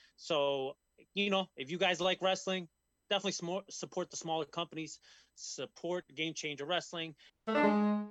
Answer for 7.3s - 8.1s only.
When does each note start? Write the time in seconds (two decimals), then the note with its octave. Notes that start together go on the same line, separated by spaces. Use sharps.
7.47 A3
7.55 D4
7.63 G#3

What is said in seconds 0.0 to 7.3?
So you know if you guys like wrestling. Definitely support the smaller companies. Support Game Changer Wrestling.